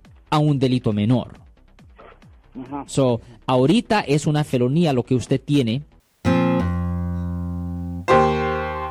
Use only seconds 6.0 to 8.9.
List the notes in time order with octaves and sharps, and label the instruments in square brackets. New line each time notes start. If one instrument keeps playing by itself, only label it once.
[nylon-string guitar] A#2 F3 C4
F2
[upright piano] D#2 G4 C5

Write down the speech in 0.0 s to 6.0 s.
a un delito menor. Ajá. So, ahorita es una felonía lo que usted tiene